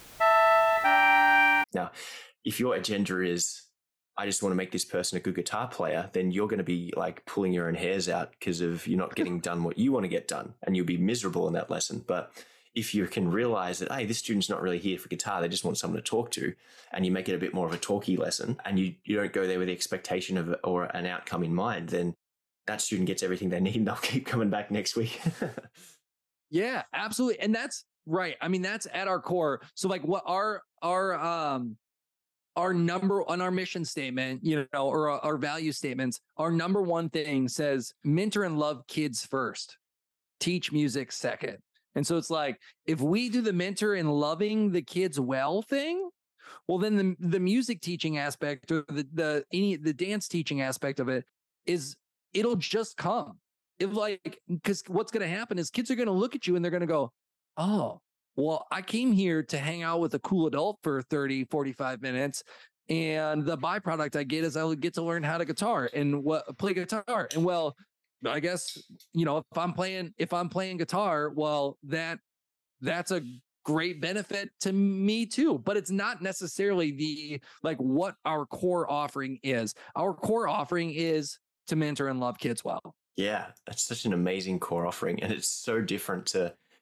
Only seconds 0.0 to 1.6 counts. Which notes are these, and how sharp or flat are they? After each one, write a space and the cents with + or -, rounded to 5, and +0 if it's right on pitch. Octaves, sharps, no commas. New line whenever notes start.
E5 +0 A5 +15
D4 -15 G5 +0 A#5 +0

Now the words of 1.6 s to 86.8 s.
Now, if your agenda is, I just want to make this person a good guitar player, then you're going to be like pulling your own hairs out because of you're not getting done what you want to get done and you'll be miserable in that lesson. But if you can realize that, hey, this student's not really here for guitar, they just want someone to talk to, and you make it a bit more of a talky lesson and you, you don't go there with the expectation of or an outcome in mind, then that student gets everything they need and they'll keep coming back next week. yeah, absolutely. And that's Right. I mean, that's at our core. So like what our our um our number on our mission statement, you know, or our, our value statements, our number one thing says mentor and love kids first, teach music second. And so it's like if we do the mentor and loving the kids well thing, well then the the music teaching aspect or the the any the dance teaching aspect of it is it'll just come. If like because what's going to happen is kids are going to look at you and they're going to go, oh, well, I came here to hang out with a cool adult for 30, 45 minutes. And the byproduct I get is I get to learn how to guitar and what play guitar. And well, I guess, you know, if I'm playing, if I'm playing guitar, well, that that's a great benefit to me too. But it's not necessarily the like what our core offering is. Our core offering is to mentor and love kids well. Yeah, it's such an amazing core offering. And it's so different to